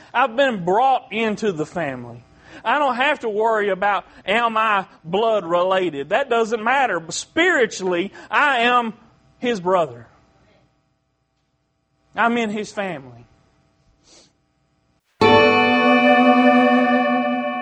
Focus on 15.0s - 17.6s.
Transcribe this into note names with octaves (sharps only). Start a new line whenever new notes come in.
B3 A4 D5 F#5 C#6 D7 F#7